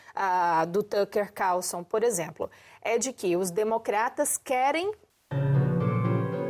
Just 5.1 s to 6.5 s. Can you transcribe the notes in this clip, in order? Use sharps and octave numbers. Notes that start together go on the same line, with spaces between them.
A#1 C#3 A5 G6 A#6
B2 F3 A#3 F#4
A#2 F#3 A4 C5 D6 C#7
B3 C#4 F4 G4 C5
A#3 B3 C5 C#5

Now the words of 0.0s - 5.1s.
uh, do Tucker Carlson, por exemplo, é de que os democratas querem